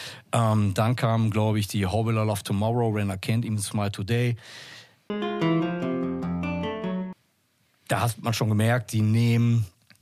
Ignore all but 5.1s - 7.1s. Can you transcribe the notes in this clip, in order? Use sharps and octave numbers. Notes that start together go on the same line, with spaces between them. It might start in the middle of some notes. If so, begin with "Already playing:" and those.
Already playing: G#3
F4
E3
F3
C3
F2
F2
D4
A3
F#3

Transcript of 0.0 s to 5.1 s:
Ähm, dann kam, glaube ich, die How I Love Tomorrow, When I Can't Even Smile Today.